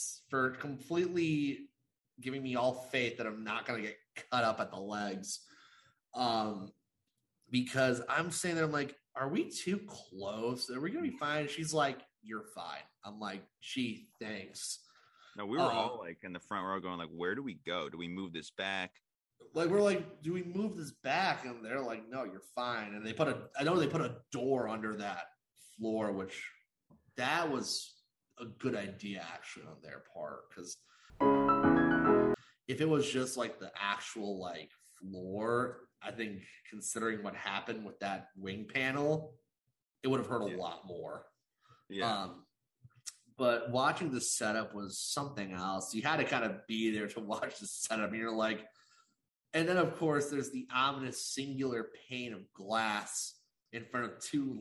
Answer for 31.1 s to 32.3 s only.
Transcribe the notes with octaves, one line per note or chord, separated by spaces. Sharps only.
C#3 G#3 C#4 B5
B5
E6
E2 C#3 E3 F#6
G#6
F#6
B2 G#3 B3 E4 E6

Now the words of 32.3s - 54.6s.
if it was just like the actual like floor, I think considering what happened with that wing panel, it would have hurt a Yeah. lot more. Yeah. Um, but watching the setup was something else. You had to kind of be there to watch the setup. And you're like, and then of course there's the ominous singular pane of glass in front of two